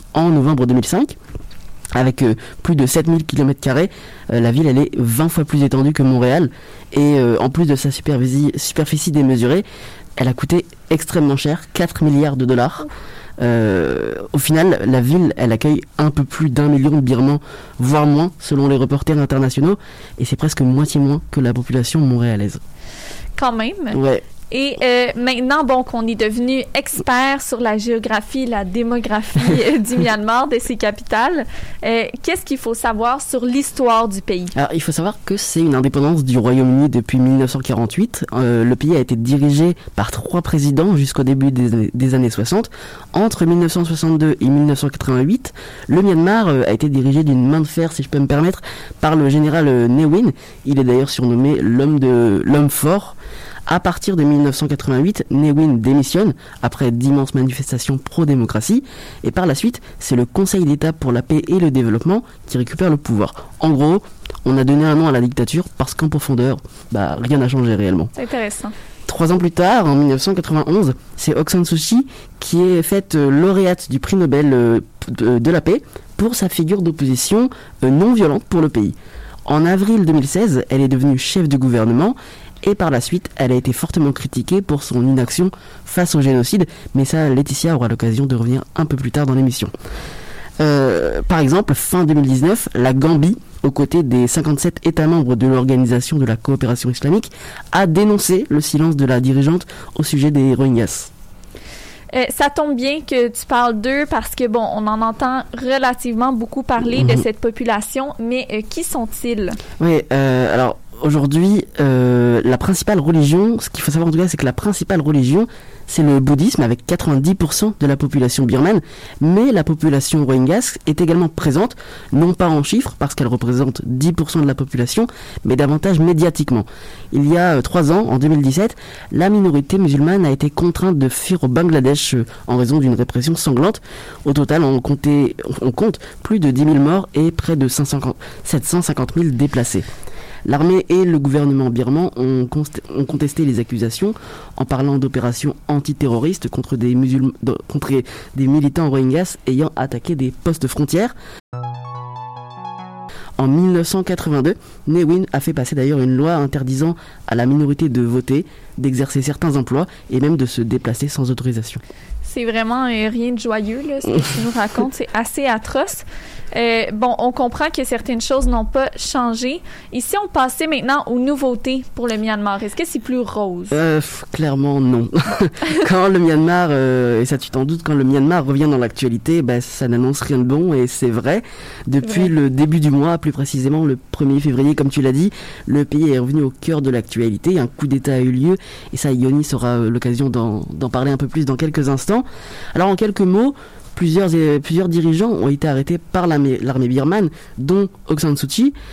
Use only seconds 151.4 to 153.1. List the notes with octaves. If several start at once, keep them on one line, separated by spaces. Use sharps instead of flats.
B2 E6
G#5
B2 A5
C#6
B2 B5
B2 A5
B2 G#5
A5
F#3
G#5
F#3 G#5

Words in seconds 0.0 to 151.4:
en novembre 2005 avec euh, plus de 7000 km, euh, la ville elle est 20 fois plus étendue que Montréal et euh, en plus de sa superficie, superficie démesurée, elle a coûté extrêmement cher, 4 milliards de dollars. au final, la ville, elle accueille un peu plus d'un million de Birmans, voire moins, selon les reporters internationaux, et c'est presque moitié moins que la population montréalaise. Quand même. Ouais. Et euh, maintenant, bon, qu'on est devenu expert sur la géographie, la démographie du Myanmar, de ses capitales, euh, qu'est-ce qu'il faut savoir sur l'histoire du pays? Alors, il faut savoir que c'est une indépendance du Royaume-Uni depuis 1948. Euh, le pays a été dirigé par trois présidents jusqu'au début des, années- des années 60. Entre 1962 et 1988, le Myanmar a été dirigé d'une main de fer, si je peux me permettre, par le général euh, Ne Win. Il est d'ailleurs surnommé l'homme de l'homme fort. À partir de 1988, Ne Win démissionne après d'immenses manifestations pro-démocratie et par la suite, c'est le Conseil d'État pour la paix et le développement qui récupère le pouvoir. En gros, on a donné un nom à la dictature parce qu'en profondeur, bah rien n'a changé réellement. C'est intéressant. Trois ans plus tard, en 1991, c'est Aung San Suu Kyi qui est faite euh, lauréate du prix Nobel euh, de, de la paix pour sa figure d'opposition euh, non violente pour le pays. En avril 2016, elle est devenue chef de gouvernement et par la suite, elle a été fortement critiquée pour son inaction face au génocide, mais ça, Laetitia aura l'occasion de revenir un peu plus tard dans l'émission. Euh, par exemple, fin 2019, la Gambie, aux côtés des 57 États membres de l'Organisation de la coopération islamique, a dénoncé le silence de la dirigeante au sujet des Rohingyas. Euh, ça tombe bien que tu parles d'eux parce que, bon, on en entend relativement beaucoup parler de Mhm. cette population, mais euh, qui sont-ils? Oui, alors aujourd'hui, euh, la principale religion, ce qu'il faut savoir en tout cas, c'est que la principale religion, c'est le bouddhisme avec 90% de la population birmane, mais la population rohingyas est également présente, non pas en chiffres, parce qu'elle représente 10% de la population, mais davantage médiatiquement. Il y a euh, trois ans, en 2017, la minorité musulmane a été contrainte de fuir au Bangladesh euh, en raison d'une répression sanglante. Au total, on, compte plus de 10 000 morts et près de 550 750 000 déplacés. L'armée et le gouvernement birman ont, contesté les accusations en parlant d'opérations antiterroristes contre des, musulmans, contre des militants rohingyas ayant attaqué des postes frontières.